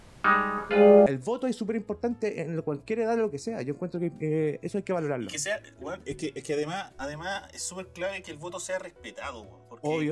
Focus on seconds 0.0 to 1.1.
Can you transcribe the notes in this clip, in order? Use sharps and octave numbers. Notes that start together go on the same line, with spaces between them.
G3 G#3 D#4
F3 G3 G#3 F4 G#4 B4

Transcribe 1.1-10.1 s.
El voto es súper importante en cualquier edad, lo que sea. Yo encuentro que eh, eso hay que valorarlo. Que sea, weón, es que, es que además, además es súper clave que el voto sea respetado, porque Obvio.